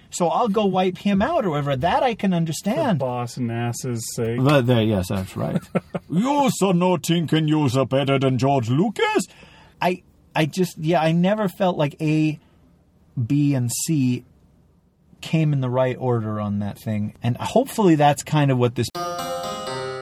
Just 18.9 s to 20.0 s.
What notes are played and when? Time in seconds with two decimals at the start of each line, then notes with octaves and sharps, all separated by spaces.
18.95 F3
19.19 C4
19.44 G#3
19.67 C3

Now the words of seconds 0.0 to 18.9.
So I'll go wipe him out or whatever. That I can understand. For Boss Nass's sake. But there, yes, that's right. you son no thinking you're better than George Lucas. I, I just, yeah, I never felt like A, B, and C came in the right order on that thing, and hopefully that's kind of what this